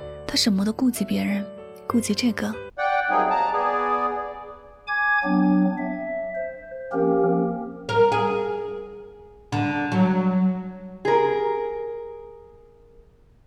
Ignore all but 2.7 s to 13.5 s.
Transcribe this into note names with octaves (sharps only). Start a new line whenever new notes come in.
D5 F#5 G5
F#3 G3 A#3 C4 D#4 G#4
A5 A#5
B3 G#4 D5
G#5 D6 G#6
F#3 B3 C4 D4
E5
C5
F3 A#3 C4 C#4 G4 A#4
A#4
G#4
D3
F#3
G#4 A#4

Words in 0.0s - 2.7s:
他什么都顾及别人，顾及这个，